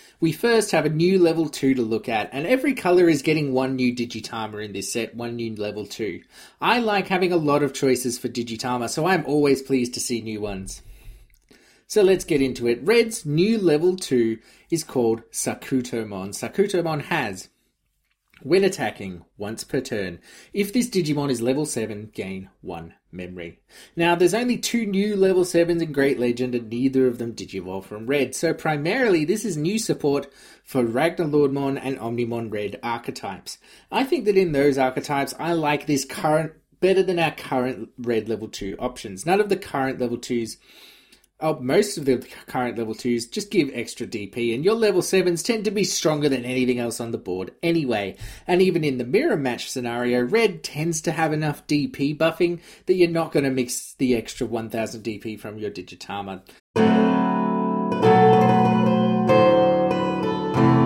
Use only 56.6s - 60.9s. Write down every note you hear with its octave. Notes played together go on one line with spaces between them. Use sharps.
D3 F#3 A3 C4 B4
B4
B2 F#3 A3 A4
B4
C5
B4
B4
C5
E2 D3 F#3 C5
B4
A4
E2 C3 E3 A3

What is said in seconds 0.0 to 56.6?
We first have a new level 2 to look at, and every colour is getting one new Digitama in this set, one new level 2. I like having a lot of choices for Digitama, so I'm always pleased to see new ones. So let's get into it. Red's new level 2 is called Sakuttomon. Sakuttomon has when attacking once per turn. If this Digimon is level 7, gain 1 memory. Now, there's only two new level 7s in Great Legend, and neither of them Digivolve from Red. So, primarily, this is new support for Ragnaloardmon and Omnimon Red archetypes. I think that in those archetypes, I like this current better than our current Red level 2 options. None of the current level 2s oh, most of the current level 2s just give extra DP, and your level 7s tend to be stronger than anything else on the board anyway. And even in the mirror match scenario, red tends to have enough DP buffing that you're not going to mix the extra 1000 DP from your Digitama.